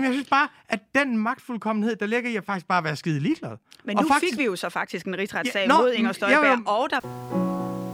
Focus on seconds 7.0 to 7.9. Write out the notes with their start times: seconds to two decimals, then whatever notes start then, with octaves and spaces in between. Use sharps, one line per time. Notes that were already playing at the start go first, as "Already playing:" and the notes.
7.03 B2
7.30 F#3 C#4 E4 B4
7.59 B2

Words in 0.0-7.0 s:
Jamen, jeg synes bare, at den magtfuldkommenhed, der ligger i at faktisk bare være skide ligeglad. Men nu faktisk... fik vi jo så faktisk en rigsretssag ja, mod Inger Støjberg, jo, jo, og der